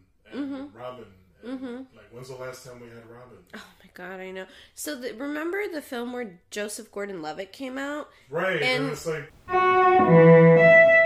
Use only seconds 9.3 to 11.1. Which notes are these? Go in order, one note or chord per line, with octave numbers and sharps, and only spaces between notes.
F#4
E3
E5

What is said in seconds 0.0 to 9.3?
and Mm-hmm. Robin. And, Like, when's the last time we had Robin? Oh my god, I know. So the, remember the film where Joseph Gordon-Levitt came out, Right, and, and it's like,